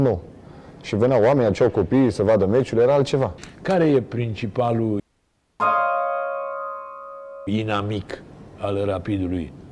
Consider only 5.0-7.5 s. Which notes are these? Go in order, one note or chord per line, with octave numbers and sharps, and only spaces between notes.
C#5 D#5 F5 C6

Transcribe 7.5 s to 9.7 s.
inamic al Rapidului?